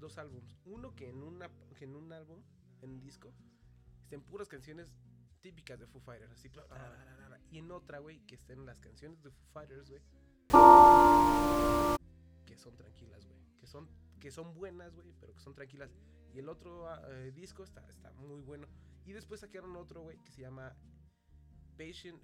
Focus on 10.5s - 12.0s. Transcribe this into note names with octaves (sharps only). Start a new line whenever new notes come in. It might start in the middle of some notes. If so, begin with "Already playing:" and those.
D4 F4 A#4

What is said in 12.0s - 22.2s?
que son tranquilas, güey. Que son, que son buenas, güey, pero que son tranquilas. Y el otro ah, eh, disco está, está muy bueno. Y después sacaron otro, güey, que se llama Patient